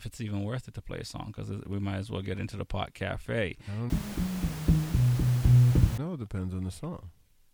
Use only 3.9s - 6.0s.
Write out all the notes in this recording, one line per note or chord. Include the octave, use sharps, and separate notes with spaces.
G#3
F#3
D#3
D#3
B2
B2
B2
B2
A2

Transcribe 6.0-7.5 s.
know. It depends on the song.